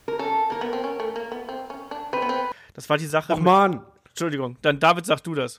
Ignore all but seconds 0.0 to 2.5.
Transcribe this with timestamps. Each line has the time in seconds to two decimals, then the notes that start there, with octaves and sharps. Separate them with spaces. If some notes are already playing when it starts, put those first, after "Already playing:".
0.08 A#4
0.19 C#4 A4
0.50 A#3 A#4
0.61 B3
0.73 C4
0.84 C#4
1.00 A3
1.16 A#3
1.32 B3
1.49 C4
1.70 C#4
1.91 D4
2.13 C4 B4
2.22 B3
2.29 C4